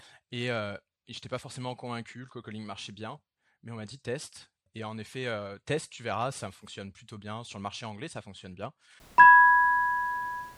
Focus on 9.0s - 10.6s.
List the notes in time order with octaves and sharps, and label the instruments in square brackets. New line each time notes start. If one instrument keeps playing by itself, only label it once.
[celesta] B5 G#6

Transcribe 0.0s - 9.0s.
Et, euh, et j'étais pas forcément convaincu. Le call calling marchait bien, mais on m'a dit test. Et en effet, euh, test, tu verras, ça fonctionne plutôt bien. Sur le marché anglais, ça fonctionne bien.